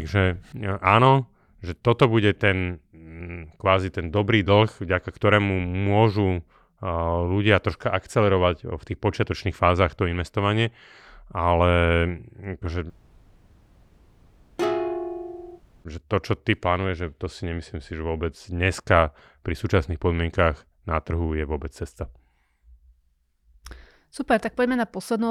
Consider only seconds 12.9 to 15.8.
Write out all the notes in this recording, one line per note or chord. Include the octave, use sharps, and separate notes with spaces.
F4 F#4 G#4 E5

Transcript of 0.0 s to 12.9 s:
Takže áno, že toto bude ten mm, kvázi ten dobrý dlh, vďaka ktorému môžu ľudia troška akcelerovať v tých počiatočných fázach to investovanie ale že,